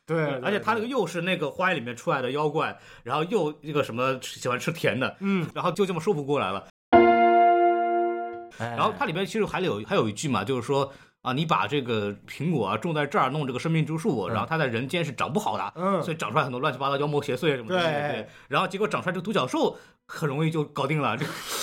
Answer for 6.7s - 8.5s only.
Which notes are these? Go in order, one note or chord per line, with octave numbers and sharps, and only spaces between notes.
A#3 F4 F5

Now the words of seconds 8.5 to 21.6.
哎然后它里面其实还有还有一句嘛，就是说。啊，你把这个苹果啊种在这儿，弄这个生命之树，然后它在人间是长不好的，嗯。所以长出来很多乱七八糟妖魔邪祟什么的，对对，然后结果长出来这个独角兽很容易就搞定了，这